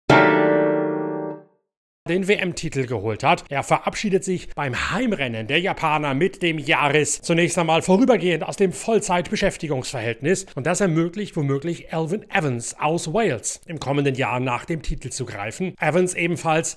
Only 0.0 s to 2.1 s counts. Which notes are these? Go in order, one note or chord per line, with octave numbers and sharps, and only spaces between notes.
D#3 F#3 G3 A3 A#3 D4